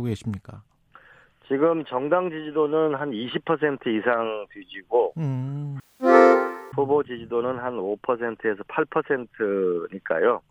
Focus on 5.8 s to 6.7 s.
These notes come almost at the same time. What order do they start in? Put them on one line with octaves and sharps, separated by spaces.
C4 F4 G4 A4 A#4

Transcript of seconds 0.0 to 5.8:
계십니까? 지금 정당 지지도는 한20% 이상 뒤지고 음,